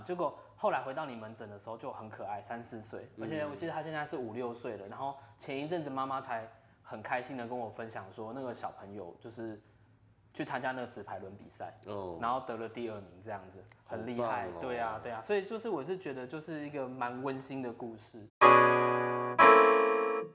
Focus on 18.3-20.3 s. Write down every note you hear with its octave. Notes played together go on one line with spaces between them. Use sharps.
B2 C#4 D4 F#4 G#4
A3 A#3 C4 C#4 E4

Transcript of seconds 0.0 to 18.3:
结果后来回到你门诊的时候就很可爱，三四岁，而且我记得他现在是五六岁了。然后前一阵子妈妈才很开心的跟我分享说，那个小朋友就是去参加那个纸牌轮比赛，哦，然后得了第二名，这样子很厉害。对啊，对啊，所以就是我是觉得就是一个蛮温馨的故事。